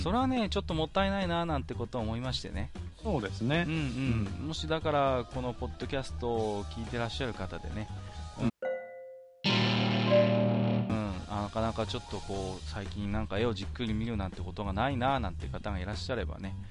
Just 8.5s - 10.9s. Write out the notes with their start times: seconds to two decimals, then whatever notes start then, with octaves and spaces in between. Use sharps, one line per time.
8.62 C5 F5
9.46 A#2 G3 E4 F#4
10.06 F#4 D5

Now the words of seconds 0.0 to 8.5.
それはね、ちょっともったいないななんてことを思いましてね、そうですね。うん。うん。もしだから、このポッドキャストを聞いてらっしゃる方でね、ううん。